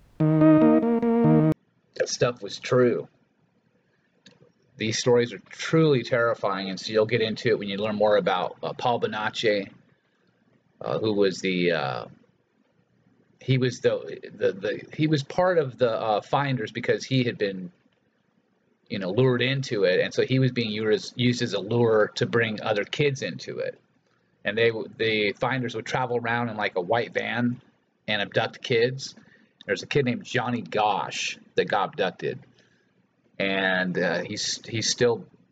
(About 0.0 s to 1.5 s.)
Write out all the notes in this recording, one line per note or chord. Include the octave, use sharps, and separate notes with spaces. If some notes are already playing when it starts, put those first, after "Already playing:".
D#3
D#4
A#3
A#3
A#3
D#3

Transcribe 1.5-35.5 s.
that stuff was true. These stories are truly terrifying, and so you'll get into it when you learn more about uh, Paul Bonacci, uh, who was the uh, he was the, the the he was part of the uh, finders because he had been you know lured into it. And so he was being used, as a lure to bring other kids into it. And they the finders would travel around in like a white van and abduct kids. There's a kid named Johnny Gosch that got abducted. And uh, he's he's still